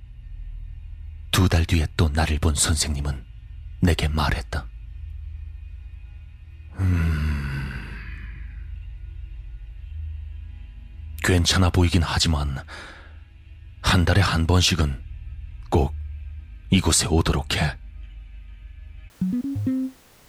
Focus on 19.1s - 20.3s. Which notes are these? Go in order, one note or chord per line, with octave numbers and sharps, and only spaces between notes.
F#3
B3
C#4
G#2
C4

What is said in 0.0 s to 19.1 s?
두 달 뒤에 또 나를 본 선생님은 내게 말했다. 음, 괜찮아 보이긴 하지만 한 달에 한 번씩은 꼭 이곳에 오도록 해.